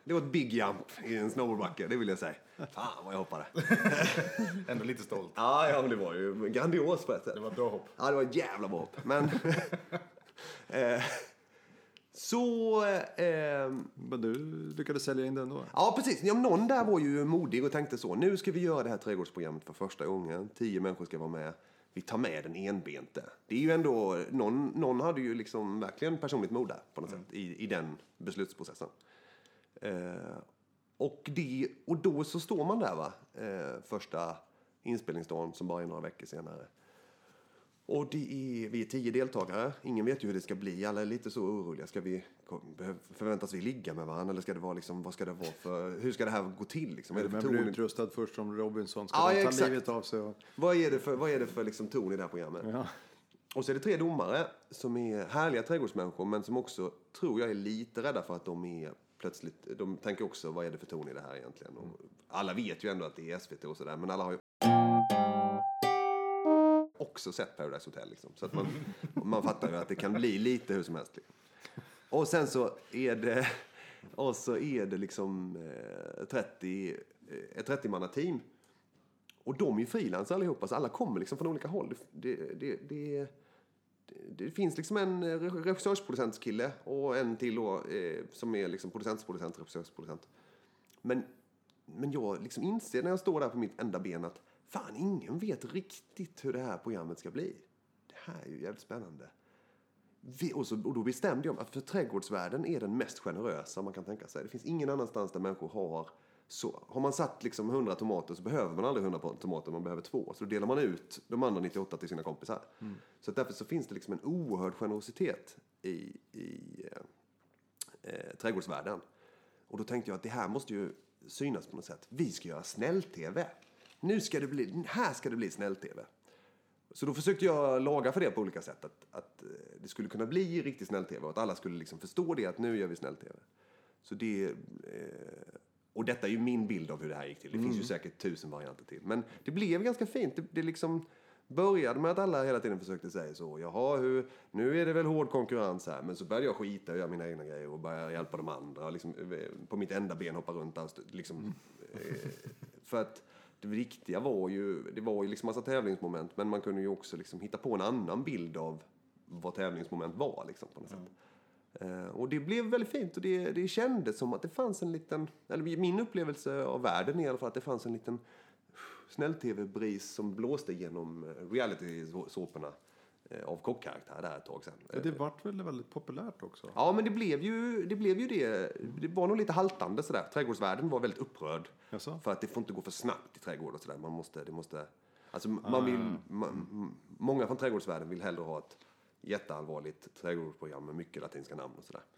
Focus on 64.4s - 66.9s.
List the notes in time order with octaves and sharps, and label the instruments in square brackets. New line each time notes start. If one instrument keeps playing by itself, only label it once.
[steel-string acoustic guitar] F2 A#2 A#3 [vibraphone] G5
[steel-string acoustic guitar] G#2 G3
G4 F#5
[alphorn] D#4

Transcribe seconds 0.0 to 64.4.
Det var ett big jump i en snowboardbacke, det vill jag säga. Fan vad jag hoppade. Ändå lite stolt. Ja, ja, men det var ju grandios på ett sätt. Det var ett bra hopp. Ja, det var ett jävla bra hopp. Men... eh, så... Eh, Men du lyckades sälja in den då? ja, precis. Ja, någon där var ju modig och tänkte så. Nu ska vi göra det här trädgårdsprogrammet för första gången. Tio människor ska vara med. Vi tar med den enbente. Det är ju ändå... Någon, någon hade ju liksom verkligen personligt mod där på något sätt i, i den beslutsprocessen. Eh, och, det, och då så står man där va, eh, första inspelningsdagen som bara är några veckor senare. Och det är, vi är tio deltagare. Ingen vet ju hur det ska bli. Alla är lite så oroliga. Ska vi, förväntas vi ligga med varandra? Eller ska det vara liksom, vad ska det vara för, hur ska det här gå till? Liksom? Är det för ton, blir utrustad först som Robinson ska Ja, ta exakt. livet av sig. Och... vad är det för, vad är det för liksom ton i det här programmet? Ja. Och så är det tre domare som är härliga trädgårdsmänniskor men som också, tror jag, är lite rädda för att de är plötsligt, de tänker också vad är det för ton i det här egentligen? Och alla vet ju ändå att det är SVT och sådär men alla har ju